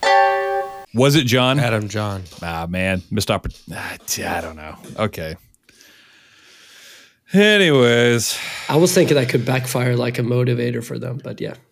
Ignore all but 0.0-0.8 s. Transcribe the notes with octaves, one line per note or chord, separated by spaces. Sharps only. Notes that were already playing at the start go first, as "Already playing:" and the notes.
G4 C#5 A5